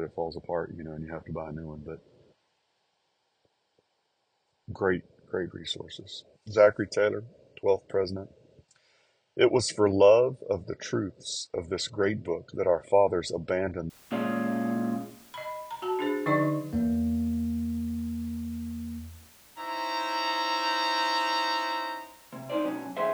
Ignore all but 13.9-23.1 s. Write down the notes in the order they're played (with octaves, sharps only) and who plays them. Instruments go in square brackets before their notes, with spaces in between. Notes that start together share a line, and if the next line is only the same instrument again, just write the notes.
[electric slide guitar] A#2 G#3 C#4 F4
[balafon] D#5 B5
A#5
F#4 A5
D4 G#4 C5
D3 F3 D#4 D5 D#5 C#6
[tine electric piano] E2 A#3
[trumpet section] C#4 D#4 E4 C5 A#5
[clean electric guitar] C3
F#2 D#4 F#4 C5 D5
B2 F#3 C#4
B1 G2 E3 G#4 C5 E5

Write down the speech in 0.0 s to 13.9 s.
it falls apart, you know, and you have to buy a new one. But great, great resources. Zachary Taylor, 12th president. It was for love of the truths of this great book that our fathers abandoned